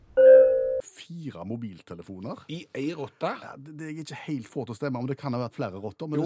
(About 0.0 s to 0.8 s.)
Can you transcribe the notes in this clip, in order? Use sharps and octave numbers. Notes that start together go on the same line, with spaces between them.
C5
D5
A#4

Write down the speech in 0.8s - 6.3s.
fire mobiltelefoner. I ei rotte? Ja, det, det er ikke helt få til å stemme, men det kan ha vært flere rotter. Men Jo.